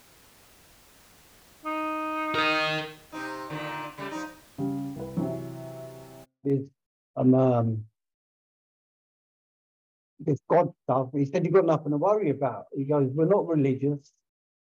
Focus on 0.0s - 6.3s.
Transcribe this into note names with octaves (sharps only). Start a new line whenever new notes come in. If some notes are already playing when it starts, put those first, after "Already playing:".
D#4
A#4 D#5
C3 C4 D#4
A#2 D3 D#3
C#3 G3 A3
F3 D#4
C#3 G3
C2 B4
C3 E3 F#3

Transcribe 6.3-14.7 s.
this um, um, this God stuff. He said, You've got nothing to worry about. He goes, We're not religious.